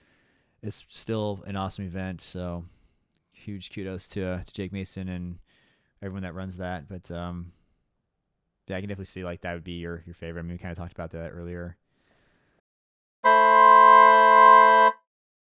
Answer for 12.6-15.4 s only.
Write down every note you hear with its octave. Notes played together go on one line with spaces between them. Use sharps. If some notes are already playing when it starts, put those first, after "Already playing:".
A3 C5 B5 C6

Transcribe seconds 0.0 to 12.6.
it's still an awesome event. So huge kudos to, uh, to Jake Mason and everyone that runs that. But, um, yeah, I can definitely see like that would be your, your favorite. I mean, we kind of talked about that earlier.